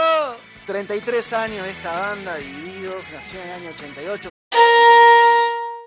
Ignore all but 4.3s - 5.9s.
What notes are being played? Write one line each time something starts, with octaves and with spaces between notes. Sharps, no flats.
A#4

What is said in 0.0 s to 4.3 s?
33 años de esta banda, Divididos, nació en el año 88.